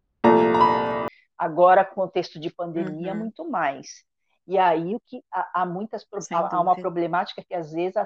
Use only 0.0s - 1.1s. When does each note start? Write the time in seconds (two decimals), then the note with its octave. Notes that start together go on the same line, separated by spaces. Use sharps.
0.24 C2 A#2 F3 A3 A#5
0.54 A#5
0.61 B5